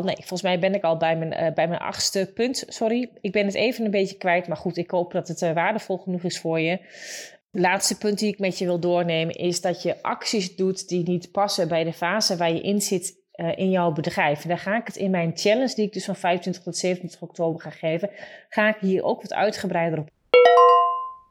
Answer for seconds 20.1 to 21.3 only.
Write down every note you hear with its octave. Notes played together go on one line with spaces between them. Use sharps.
B4
F5
C6
C6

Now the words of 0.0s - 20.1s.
Nee, volgens mij ben ik al bij mijn, uh, bij mijn achtste punt. Sorry, ik ben het even een beetje kwijt. Maar goed, ik hoop dat het waardevol genoeg is voor je. Laatste punt die ik met je wil doornemen is dat je acties doet die niet passen bij de fase waar je in zit uh, in jouw bedrijf. En daar ga ik het in mijn challenge, die ik dus van 25 tot 27 oktober ga geven, ga ik hier ook wat uitgebreider op